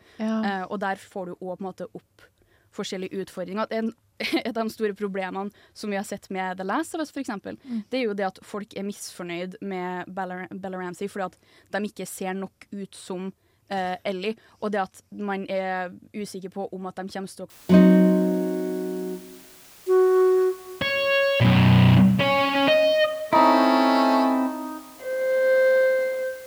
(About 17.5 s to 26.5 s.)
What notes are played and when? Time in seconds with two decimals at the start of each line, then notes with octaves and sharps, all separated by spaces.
17.69 F#3 C4 D#4
19.87 F#4
20.82 C#5
21.41 F#2 B2
22.19 C#4 C#5
22.68 D#5
23.33 A3 C4 C#4 D#4 E4
25.04 C5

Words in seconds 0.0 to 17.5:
Ja. Uh, og der får du òg på en måte opp forskjellige utfordringer. En, et av de store problemene som vi har sett med The Last of Us, for eksempel, Mm. det er jo det at folk er misfornøyd med Bella, Bella Ramsey fordi at de ikke ser nok ut som uh, Ellie, og det at man er usikker på om at de kommer til å